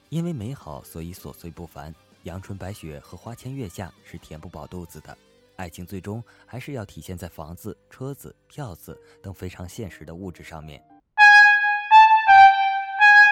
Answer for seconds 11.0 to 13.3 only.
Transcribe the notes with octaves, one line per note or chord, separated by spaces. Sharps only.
G#5
A5
G5
G#5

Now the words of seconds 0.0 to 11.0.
因为美好，所以琐碎不凡。阳春白雪和花前月下是填不饱肚子的，爱情最终还是要体现在房子、车子、票子等非常现实的物质上面。